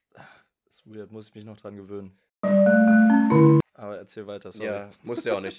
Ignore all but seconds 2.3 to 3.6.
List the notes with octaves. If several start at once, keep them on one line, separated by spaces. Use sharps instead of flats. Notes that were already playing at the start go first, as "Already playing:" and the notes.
G3 D5
A3
A3
C#4
D3 E4